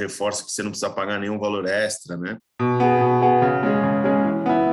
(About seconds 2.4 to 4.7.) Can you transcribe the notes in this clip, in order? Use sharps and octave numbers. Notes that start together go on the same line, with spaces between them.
B2
B3 G#4
B2
B3 G#4
C#3
G#3 C#4 G#4
C#3
G#3 C#4 G#4
E3
B3 E4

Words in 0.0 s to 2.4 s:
reforça que você não precisa pagar nenhum valor extra, né?